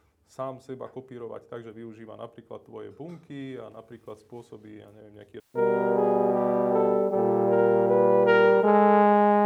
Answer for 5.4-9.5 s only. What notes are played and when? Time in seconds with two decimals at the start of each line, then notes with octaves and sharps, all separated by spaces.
5.56 B2 G3 A#4
5.94 G#4
6.33 G4
6.71 A4
7.09 G3 A4
7.14 A#2
7.48 A#4
7.86 B4
8.25 A#4
8.63 G#3 A4